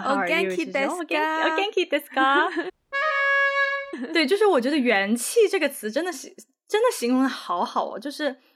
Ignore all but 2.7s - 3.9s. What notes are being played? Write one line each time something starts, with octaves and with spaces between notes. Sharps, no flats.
C#5
D#5
C#5